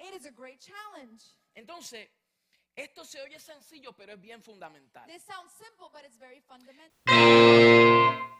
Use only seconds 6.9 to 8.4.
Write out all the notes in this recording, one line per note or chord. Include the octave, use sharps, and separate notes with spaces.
A#2 C5 E5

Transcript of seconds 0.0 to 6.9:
It is a great challenge. Entonces, esto se oye sencillo, pero es bien fundamental. This sounds simple, but it's very fundamental.